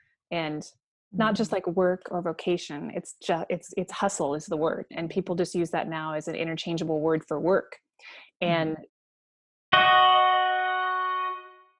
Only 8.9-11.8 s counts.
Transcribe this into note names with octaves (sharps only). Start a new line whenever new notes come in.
F#4 D#5